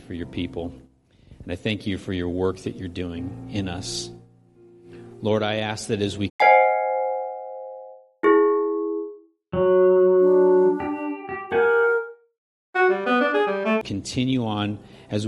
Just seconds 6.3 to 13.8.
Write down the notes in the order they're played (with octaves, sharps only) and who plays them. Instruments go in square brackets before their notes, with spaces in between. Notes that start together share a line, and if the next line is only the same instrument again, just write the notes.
[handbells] C5 D#5 F#5 G#5 C7
E4 G#4
[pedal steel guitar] F#3
[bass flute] D4
[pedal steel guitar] G4
G4
[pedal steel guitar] G4 F#5 G#5 [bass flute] A#4
[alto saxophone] F#4
G3
B3
D4
G#4
G3
A3